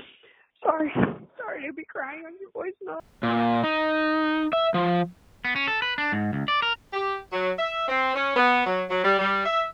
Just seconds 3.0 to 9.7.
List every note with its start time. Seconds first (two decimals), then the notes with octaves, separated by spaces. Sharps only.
3.23 A#2
3.64 D#4
4.53 E5
4.74 F3
5.45 B3
5.56 C#4
5.68 A4
5.82 B4
5.98 D4
6.12 G#2
6.33 C#2
6.48 D5
6.62 A#4
6.93 G4
7.32 F#3
7.59 E5
7.87 C4
8.15 C#4
8.36 B3
8.66 F#3
8.90 F#3
9.04 G3
9.19 G3
9.45 E5